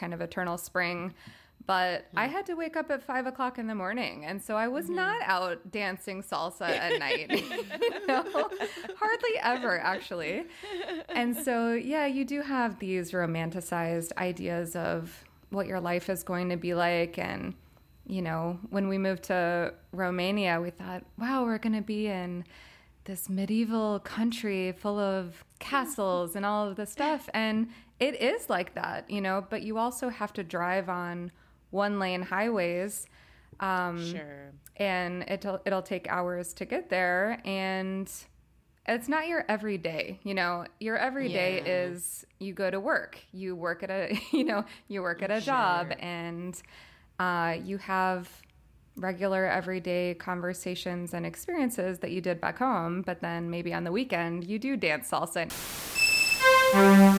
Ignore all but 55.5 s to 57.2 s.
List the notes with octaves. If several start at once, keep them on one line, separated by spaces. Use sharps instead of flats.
E7
C5
G3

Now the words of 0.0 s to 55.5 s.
kind of eternal spring. But I had to wake up at five o'clock in the morning. And so I was mm-hmm. not out dancing salsa at night. you know? Hardly ever, actually. And so, yeah, you do have these romanticized ideas of what your life is going to be like. And, you know, when we moved to Romania, we thought, wow, we're going to be in this medieval country full of castles and all of this stuff. And it is like that, you know, but you also have to drive on one lane highways. Um, Sure. And it'll, it'll take hours to get there. And it's not your everyday, you know, your everyday Yeah. is you go to work, you work at a, you know, you work at a job and uh, you have regular everyday conversations and experiences that you did back home but then maybe on the weekend you do dance salsa in